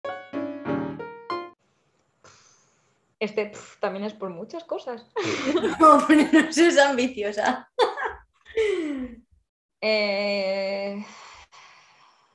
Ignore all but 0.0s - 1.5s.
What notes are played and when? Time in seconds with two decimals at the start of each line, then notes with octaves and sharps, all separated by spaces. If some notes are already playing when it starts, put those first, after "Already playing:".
0.05 C#5 F#5
0.33 C#4 D4 E4
0.65 D#2 A#2 C#3 G3 C#4
0.99 A#4
1.30 F4 C6